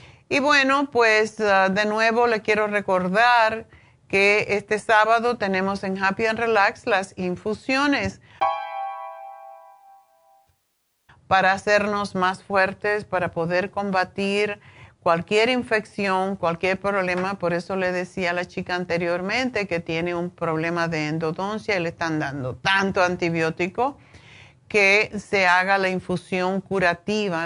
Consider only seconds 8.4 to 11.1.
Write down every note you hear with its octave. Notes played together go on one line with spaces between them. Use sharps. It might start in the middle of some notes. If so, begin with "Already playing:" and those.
E5 G5 G#5 B5 C#6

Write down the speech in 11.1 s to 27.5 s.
para hacernos más fuertes, para poder combatir cualquier infección, cualquier problema. Por eso le decía a la chica anteriormente que tiene un problema de endodoncia y le están dando tanto antibiótico que se haga la infusión curativa.